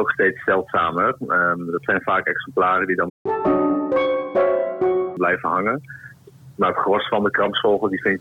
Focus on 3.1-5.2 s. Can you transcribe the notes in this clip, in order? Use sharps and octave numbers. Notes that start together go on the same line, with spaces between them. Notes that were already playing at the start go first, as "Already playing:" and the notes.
G4 A4 A5
C#4 D4 F#4 D#5 C#6
C5 C#6
F#4 C5 C#5 E5 F5
F#4 C#6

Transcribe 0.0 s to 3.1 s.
ook steeds zeldzamer. Ehm, dat zijn vaak exemplaren die dan